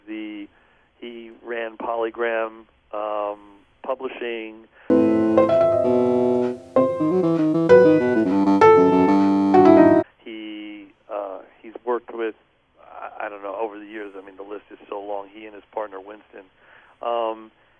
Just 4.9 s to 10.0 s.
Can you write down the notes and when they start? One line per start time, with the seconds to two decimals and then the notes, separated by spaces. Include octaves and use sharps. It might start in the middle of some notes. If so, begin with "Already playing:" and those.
Already playing: A2 C4 B4
5.37 C5
5.49 E5
5.61 E5
5.72 D#5
5.84 B2
6.76 C3 C5
7.00 D#3
7.11 F#3
7.23 E3
7.38 D#3
7.54 E3
7.69 F#3 B4
7.85 D#3
8.00 B2
8.15 A2
8.25 F#2
8.31 G2
8.45 G2
8.61 A4
8.77 F#2
8.92 F#2
9.07 G2
9.54 F#4
9.65 E4
9.77 D#4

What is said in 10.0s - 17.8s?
He uh, he's worked with I don't know over the years. I mean, the list is so long. He and his partner Winston. Um,